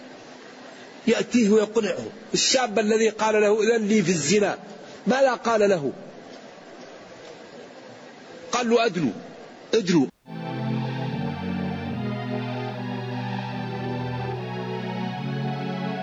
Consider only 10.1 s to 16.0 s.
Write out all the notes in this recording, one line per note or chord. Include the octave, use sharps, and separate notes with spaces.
C3 E3 A3 G5 A5
G#5 A#5
F#2 D3 F#3 A#3 G5 A5
G5 A5
B2 G#3 B3 D#5 F5
G5 A5
B2 G3 B3 G#5 A#5
G5 A5
E2 B2 G3 B3 G5 A5
B2 F#3 A3 G#5 A#5
F#5 G#5
C#3 F#3 A3
E5 F#5